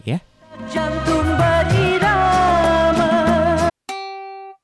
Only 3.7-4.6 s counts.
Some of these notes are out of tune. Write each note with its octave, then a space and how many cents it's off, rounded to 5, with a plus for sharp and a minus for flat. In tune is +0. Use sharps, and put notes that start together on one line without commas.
G4 -15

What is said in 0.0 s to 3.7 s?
ya. Jantung berirama